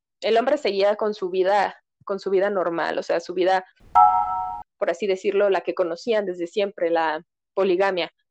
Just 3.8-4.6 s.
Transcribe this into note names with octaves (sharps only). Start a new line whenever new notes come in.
F#5 G#5 A#5 E6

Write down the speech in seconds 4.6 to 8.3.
por así decirlo, la que conocían desde siempre, la poligamia,